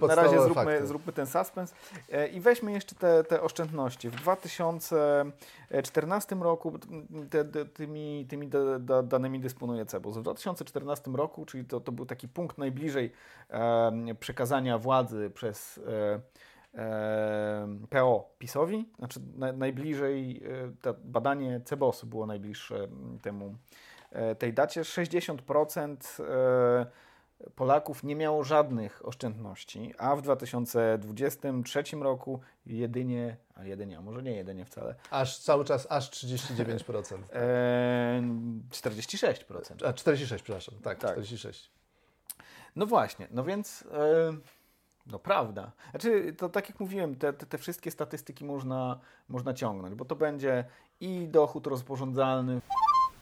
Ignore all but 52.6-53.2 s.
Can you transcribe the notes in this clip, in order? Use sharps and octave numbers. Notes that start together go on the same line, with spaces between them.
G5
C6
A5
D6
C6